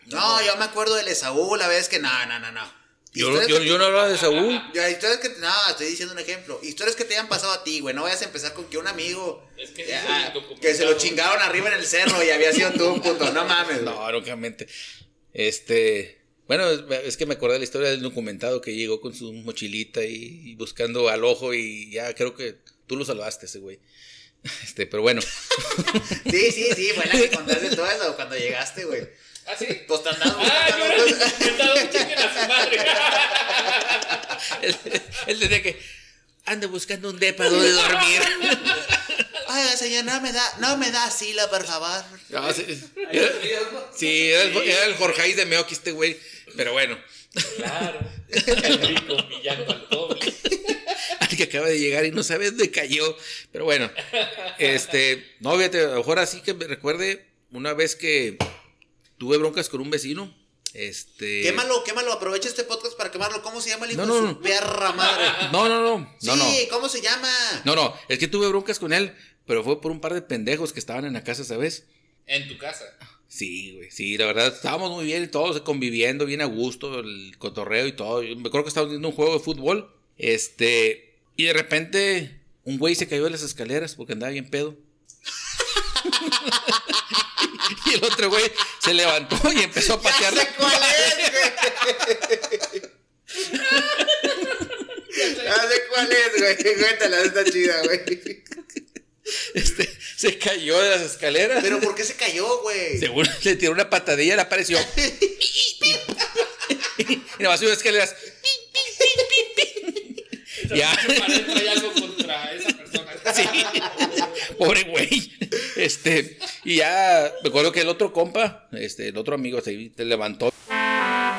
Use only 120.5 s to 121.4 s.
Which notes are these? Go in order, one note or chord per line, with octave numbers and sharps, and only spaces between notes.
A3 C4
G3 B3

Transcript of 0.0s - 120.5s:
No, yo me acuerdo del Esaú la vez que no, no, no, no. Yo, yo, que- yo no hablaba de Saúl. Ya, historias que no, estoy diciendo un ejemplo. Historias que te hayan pasado a ti, güey. No vayas a empezar con que un amigo Es que ya, documentado. que se lo chingaron arriba en el cerro y había sido tú, puto. No mames. No, lógicamente. Este. Bueno, es, es que me acordé de la historia del documentado que llegó con su mochilita y, y buscando al ojo y ya creo que tú lo salvaste ese güey. Este, pero bueno. Sí, sí, sí, fue la que contaste todo eso cuando llegaste, güey. ¿Ah, sí? Pues te andabas Ah, yo un chicken a su madre. él, tenía que. Anda buscando un depa donde dormir. Ay, señor, no me da, no me da asilo, por favor. No, sí, era, sí, era el, era el Jorge de Meoki este güey. Pero bueno. Claro. El rico humillando al pobre. Al que acaba de llegar y no sabe dónde cayó. Pero bueno. Este. No, fíjate, a lo mejor así que me recuerde una vez que tuve broncas con un vecino. Este. Quémalo, quémalo, aprovecha este podcast para quemarlo. ¿Cómo se llama el hijo No, de no, su no. perra madre? No, no, no. Sí, No, no. ¿cómo se llama? No, no. Es que tuve broncas con él. Pero fue por un par de pendejos que estaban en la casa, ¿sabes? En tu casa. Sí, güey, sí, la verdad, estábamos muy bien, todos conviviendo, bien a gusto, el cotorreo y todo. Yo me acuerdo que estábamos viendo un juego de fútbol, este, y de repente un güey se cayó de las escaleras porque andaba bien pedo. y el otro güey se levantó y empezó a Ya patear. sé cuál es, güey. Ya sé cuál es, güey. Cuéntala, está chida, güey. Este, se cayó de las escaleras. Pero ¿por qué se cayó, güey? Seguro le tiró una patadilla, le apareció. y nada más subió escaleras. Ya. Trae algo contra esa persona. Sí. Pobre güey. Este, y ya me acuerdo que el otro compa, este, el otro amigo se levantó